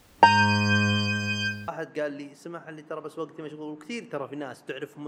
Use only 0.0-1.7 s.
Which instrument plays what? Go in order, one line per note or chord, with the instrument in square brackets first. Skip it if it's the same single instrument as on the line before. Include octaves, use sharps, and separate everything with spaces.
[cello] G#2 [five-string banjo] A#5 [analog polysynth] G6 D#7